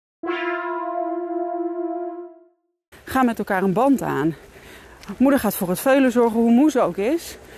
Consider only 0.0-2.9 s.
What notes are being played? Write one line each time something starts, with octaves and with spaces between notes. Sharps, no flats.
E4 F4